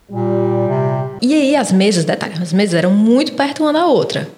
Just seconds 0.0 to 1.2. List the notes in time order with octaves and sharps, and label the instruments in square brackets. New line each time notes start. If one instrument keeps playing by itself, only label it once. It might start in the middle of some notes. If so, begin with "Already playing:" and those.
[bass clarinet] A#2 [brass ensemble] G3
[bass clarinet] C3